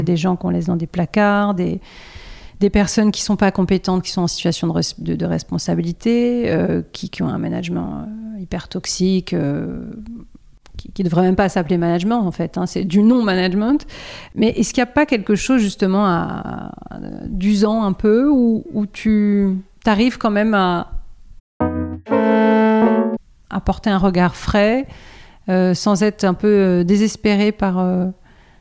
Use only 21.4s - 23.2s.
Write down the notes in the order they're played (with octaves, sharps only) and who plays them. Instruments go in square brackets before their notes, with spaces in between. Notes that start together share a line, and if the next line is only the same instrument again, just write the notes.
[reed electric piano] F2 B3 D#4
[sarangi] A3 [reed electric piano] C#4 A#4 C5
[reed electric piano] A#3 F#4 C#5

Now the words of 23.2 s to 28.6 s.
porter un regard frais, sans être un peu désespéré par